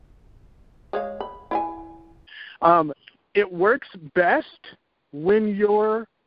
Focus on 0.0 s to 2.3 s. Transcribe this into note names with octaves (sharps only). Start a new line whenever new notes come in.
G#3 C#5 F5
B5
E4 F5 G#5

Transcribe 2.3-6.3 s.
Um, it works best when you're